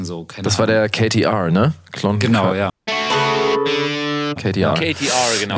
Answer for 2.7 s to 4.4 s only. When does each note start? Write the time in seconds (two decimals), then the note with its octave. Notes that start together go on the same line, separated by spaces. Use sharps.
2.88 A3 F#4
3.10 C#3 A4 B4
3.67 D3